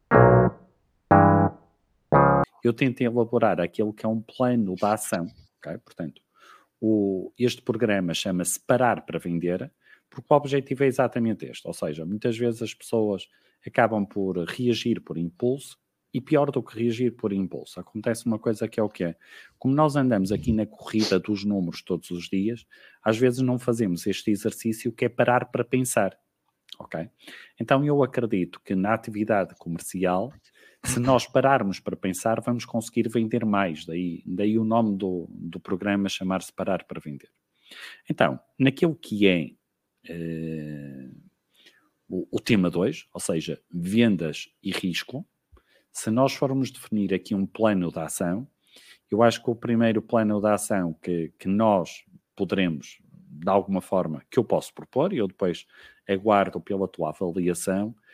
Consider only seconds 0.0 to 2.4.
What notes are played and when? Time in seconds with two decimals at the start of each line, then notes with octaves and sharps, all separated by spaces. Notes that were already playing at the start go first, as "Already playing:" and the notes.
0.11 B1 A#2 F#3 A#3
1.11 G2 E3 G#3
2.12 C#2 C#3 F3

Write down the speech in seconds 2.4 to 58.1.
eu tento elaborar aquilo que é um plano de ação. Portanto, o, este programa chama-se Parar para Vender, porque o objetivo é exatamente este. Ou seja, muitas vezes as pessoas acabam por reagir por impulso e pior do que reagir por impulso. Acontece uma coisa que é o que é. Como nós andamos aqui na corrida dos números todos os dias, às vezes não fazemos este exercício que é parar para pensar ok? Então eu acredito que na atividade comercial, se nós pararmos para pensar, vamos conseguir vender mais. Daí, daí o nome do, do programa chamar-se Parar para Vender. Então, naquilo que é eh, o, o tema 2, ou seja, vendas e risco, se nós formos definir aqui um plano de ação, eu acho que o primeiro plano de ação que, que nós poderemos, de alguma forma, que eu posso propor, e eu depois aguardo pela tua avaliação,